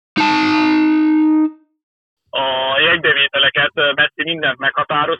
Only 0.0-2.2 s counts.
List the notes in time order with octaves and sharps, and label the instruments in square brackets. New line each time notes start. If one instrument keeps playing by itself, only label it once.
[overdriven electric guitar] D#4 A5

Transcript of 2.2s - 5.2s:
a jegybevételeket, Messi mindent meghatároz.